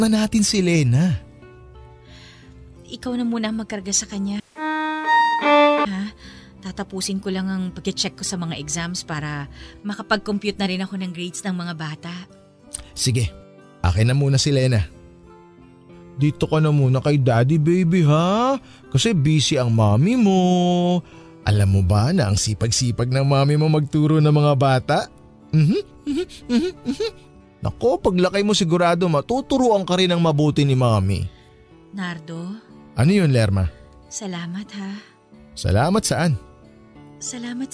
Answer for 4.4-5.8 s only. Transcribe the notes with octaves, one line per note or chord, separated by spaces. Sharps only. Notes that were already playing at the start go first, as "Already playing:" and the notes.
D#4
A#5
D4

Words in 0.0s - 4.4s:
na natin si Lena. Ikaw na muna magkarga sa kanya